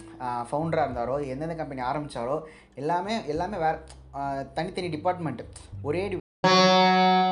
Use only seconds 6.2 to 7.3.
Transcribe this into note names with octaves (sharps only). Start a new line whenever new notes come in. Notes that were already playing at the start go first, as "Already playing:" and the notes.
F#3